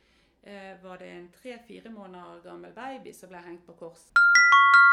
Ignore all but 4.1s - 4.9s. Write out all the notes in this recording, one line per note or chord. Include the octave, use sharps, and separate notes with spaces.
F6
B6
C#6
F6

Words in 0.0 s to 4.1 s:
Eh, var det en tre-fire måneder gammel baby som ble hengt på kors?